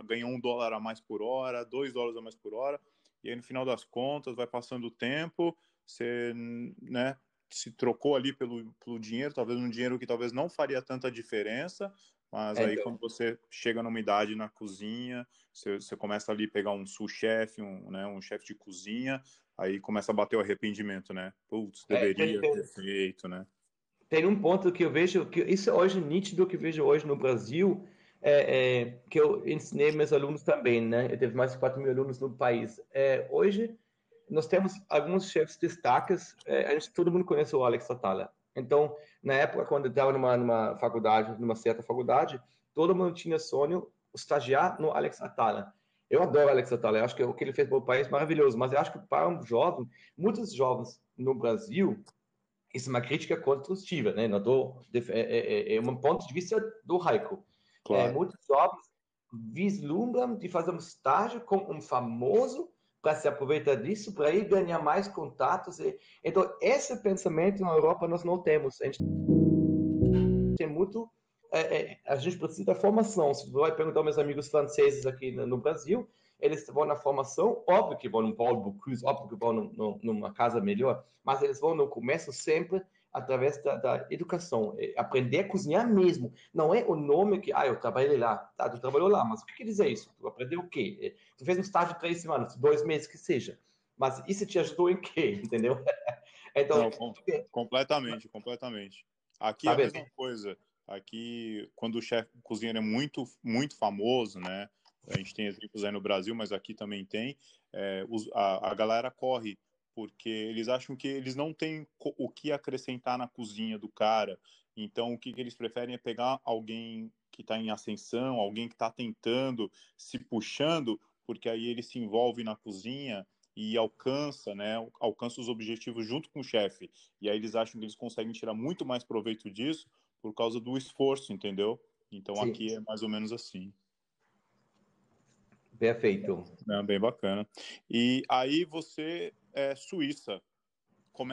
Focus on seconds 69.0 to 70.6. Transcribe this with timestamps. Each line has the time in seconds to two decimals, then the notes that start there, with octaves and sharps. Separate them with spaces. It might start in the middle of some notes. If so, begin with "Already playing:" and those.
Already playing: F#2 D#3 G#3 B3
69.28 F#2 D#3 G#3 B3 E4
70.01 B1 B2 F#3 B3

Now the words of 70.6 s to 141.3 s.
tem muito. É, é, a gente precisa da formação. Se vai perguntar aos meus amigos franceses aqui no, Brasil, eles vão na formação, óbvio que vão no Paulo Bocuse, óbvio que vão numa casa melhor, mas eles vão no começo sempre através da, da, educação, é, aprender a cozinhar mesmo. Não é o nome que, ah, eu trabalhei lá, tá, tu trabalhou lá, mas o que quer dizer isso? Tu aprendeu o quê? É, tu fez um estágio de três semanas, dois meses que seja. Mas isso te ajudou em quê? Entendeu? então, Não, com, completamente, completamente. Aqui é a mesma coisa. Aqui, quando o chefe cozinheiro é muito, muito famoso, né? A gente tem exemplos aí no Brasil, mas aqui também tem. É, os, a, a galera corre porque eles acham que eles não têm o que acrescentar na cozinha do cara. Então, o que, eles preferem é pegar alguém que está em ascensão, alguém que está tentando, se puxando, porque aí ele se envolve na cozinha e alcança, né, alcança os objetivos junto com o chefe. E aí eles acham que eles conseguem tirar muito mais proveito disso por causa do esforço, entendeu? Então Sim. aqui é mais ou menos assim. Perfeito. É, bem bacana. E aí você é Suíça como